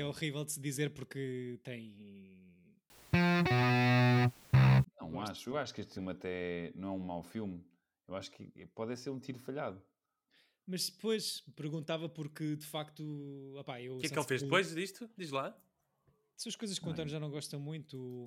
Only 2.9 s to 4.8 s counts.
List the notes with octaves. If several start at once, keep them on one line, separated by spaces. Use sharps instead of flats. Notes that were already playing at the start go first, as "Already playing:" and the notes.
F3
B2 F#4
C2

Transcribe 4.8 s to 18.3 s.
Não acho. Eu acho que este filme até não é um mau filme. Eu acho que pode ser um tiro falhado. Mas depois perguntava porque de facto. Opá, eu o que é que ele fez que... depois disto? Diz lá. Se as coisas que o António já não gosta muito.